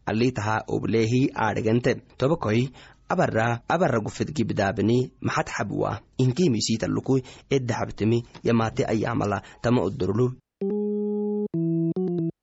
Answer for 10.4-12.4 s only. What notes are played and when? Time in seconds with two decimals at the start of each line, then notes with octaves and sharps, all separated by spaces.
10.61 G3
10.70 G#3
11.54 E3
11.96 F#3
12.08 F3
12.18 E3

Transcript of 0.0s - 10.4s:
alitaha oblehi aadhegente tobakoi abara abara gufed gibdaabni maxad xabwa inkiimisiitalukui eddaxabtimi yamaate ayaamala tama odorlu